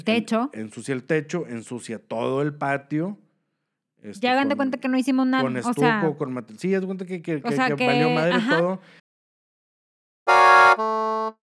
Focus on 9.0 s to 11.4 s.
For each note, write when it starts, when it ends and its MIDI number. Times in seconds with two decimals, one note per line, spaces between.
10.28 10.72 66
10.28 10.72 70
10.28 10.72 73
10.28 10.72 74
10.28 10.72 77
10.28 10.72 80
10.78 11.28 57